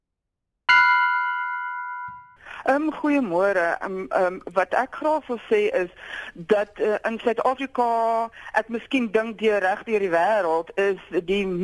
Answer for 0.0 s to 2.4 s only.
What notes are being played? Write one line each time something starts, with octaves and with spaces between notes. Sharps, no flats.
B5 F6 F#6 C7